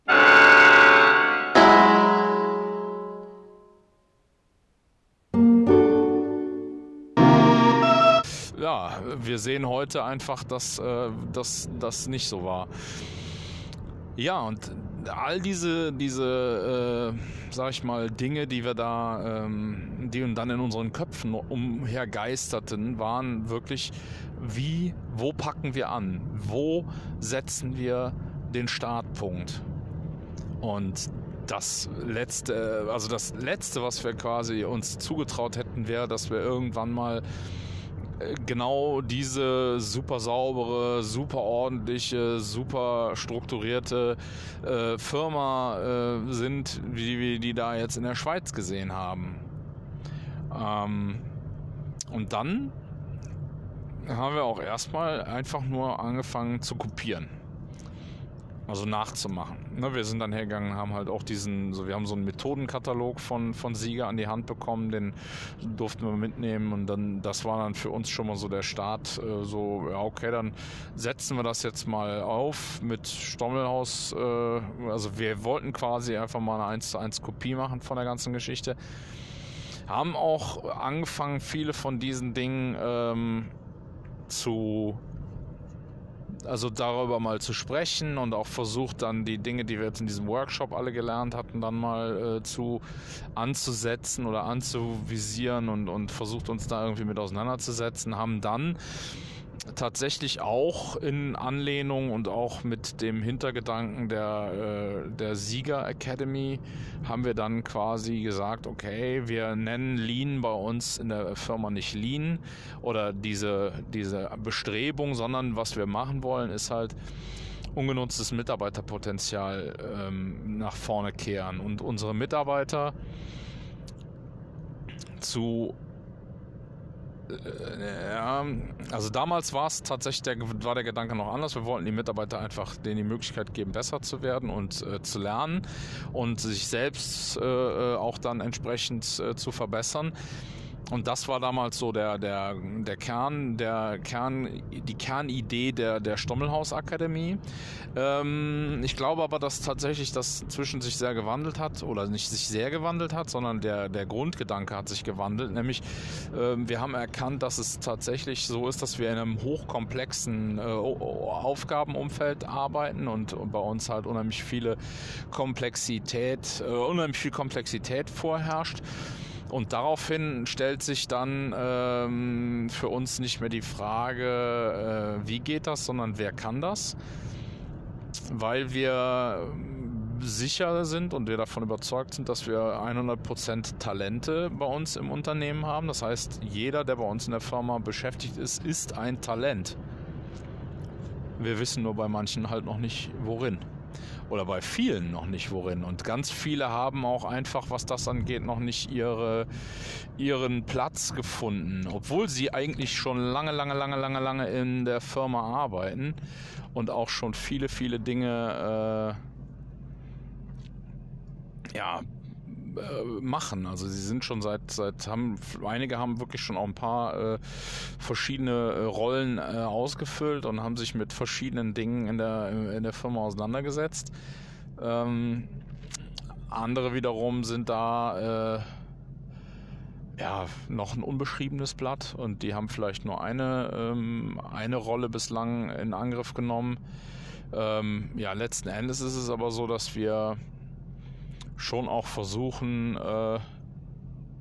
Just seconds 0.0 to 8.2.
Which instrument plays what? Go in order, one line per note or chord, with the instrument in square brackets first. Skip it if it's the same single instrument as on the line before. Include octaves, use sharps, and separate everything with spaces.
[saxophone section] D2 C3 G#3 C#4 F5 F#5
[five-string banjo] F#3 G#3 E4
[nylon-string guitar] A#3
D4 F#4 A4
[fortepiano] C3 D#3 F4 [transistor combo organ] A#3
[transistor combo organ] E5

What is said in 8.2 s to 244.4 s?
ja, wir sehen heute einfach, dass äh, das nicht so war. Ja, und all diese, diese, äh, sag ich mal, Dinge, die wir da, ähm, die dann in unseren Köpfen umhergeisterten, waren wirklich, wie, wo packen wir an? Wo setzen wir den Startpunkt? Und das letzte, also das letzte, was wir quasi uns zugetraut hätten, wäre, dass wir irgendwann mal genau diese super saubere, super ordentliche, super strukturierte äh, Firma äh, sind, wie wir die da jetzt in der Schweiz gesehen haben. Ähm, und dann haben wir auch erstmal einfach nur angefangen zu kopieren also nachzumachen. Ne, wir sind dann hergegangen, haben halt auch diesen, so wir haben so einen Methodenkatalog von, von Sieger an die Hand bekommen, den durften wir mitnehmen und dann, das war dann für uns schon mal so der Start, äh, so, ja, okay, dann setzen wir das jetzt mal auf mit Stommelhaus, äh, also wir wollten quasi einfach mal eine 1 zu 1 Kopie machen von der ganzen Geschichte. Haben auch angefangen, viele von diesen Dingen ähm, zu also darüber mal zu sprechen und auch versucht dann die Dinge, die wir jetzt in diesem Workshop alle gelernt hatten, dann mal äh, zu anzusetzen oder anzuvisieren und, und versucht uns da irgendwie mit auseinanderzusetzen, haben dann tatsächlich auch in Anlehnung und auch mit dem Hintergedanken der, äh, der Sieger Academy haben wir dann quasi gesagt, okay, wir nennen Lean bei uns in der Firma nicht Lean oder diese, diese Bestrebung, sondern was wir machen wollen, ist halt ungenutztes Mitarbeiterpotenzial ähm, nach vorne kehren und unsere Mitarbeiter zu also damals war es tatsächlich, der, war der Gedanke noch anders. Wir wollten die Mitarbeiter einfach denen die Möglichkeit geben, besser zu werden und äh, zu lernen und sich selbst äh, äh auch dann entsprechend äh, zu verbessern. Und das war damals so der, der, der Kern, der Kern, die Kernidee der, der Stommelhaus Akademie. Ähm, ich glaube aber, dass tatsächlich das zwischen sich sehr gewandelt hat oder nicht sich sehr gewandelt hat, sondern der, der Grundgedanke hat sich gewandelt. Nämlich, äh, wir haben erkannt, dass es tatsächlich so ist, dass wir in einem hochkomplexen äh, Aufgabenumfeld arbeiten und, und bei uns halt unheimlich viele Komplexität, äh, unheimlich viel Komplexität vorherrscht. Und daraufhin stellt sich dann ähm, für uns nicht mehr die Frage, äh, wie geht das, sondern wer kann das? Weil wir sicher sind und wir davon überzeugt sind, dass wir 100% Talente bei uns im Unternehmen haben. Das heißt, jeder, der bei uns in der Firma beschäftigt ist, ist ein Talent. Wir wissen nur bei manchen halt noch nicht, worin oder bei vielen noch nicht worin. Und ganz viele haben auch einfach, was das angeht, noch nicht ihre, ihren Platz gefunden, obwohl sie eigentlich schon lange, lange, lange, lange, lange in der Firma arbeiten und auch schon viele, viele Dinge, äh, ja, äh, machen. Also sie sind schon seit, seit haben, einige haben wirklich schon auch ein paar äh, verschiedene äh, Rollen äh, ausgefüllt und haben sich mit verschiedenen Dingen in der, in der Firma auseinandergesetzt. Ähm, andere wiederum sind da äh, ja noch ein unbeschriebenes Blatt und die haben vielleicht nur eine, ähm, eine Rolle bislang in Angriff genommen. Ähm, ja, letzten Endes ist es aber so, dass wir schon auch versuchen, äh,